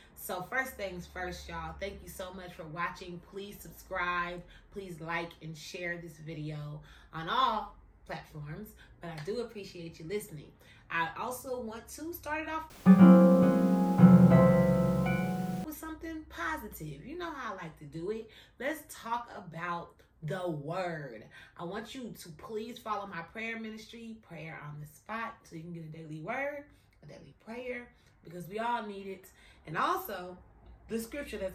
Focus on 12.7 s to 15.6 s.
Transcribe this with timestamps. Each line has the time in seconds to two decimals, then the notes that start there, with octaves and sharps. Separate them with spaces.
12.85 F#3 G3 G#4 D6 A6
12.98 F#3 A#3 C4 E4
13.42 G#3 C#4 F#4 G#4
13.98 F1 E3 F#3 C4
14.30 C#2 C5 E5 C6 B6
15.06 F#5 D7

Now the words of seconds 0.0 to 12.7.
So, first things first, y'all, thank you so much for watching. Please subscribe, please like and share this video on all platforms, but I do appreciate you listening. I also want to start it off